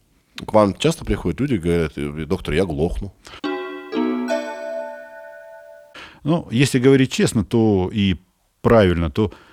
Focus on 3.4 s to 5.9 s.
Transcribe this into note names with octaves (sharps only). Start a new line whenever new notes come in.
D4 F#4
B3 D#4 F#4 A4
D5 E5 A5 F#6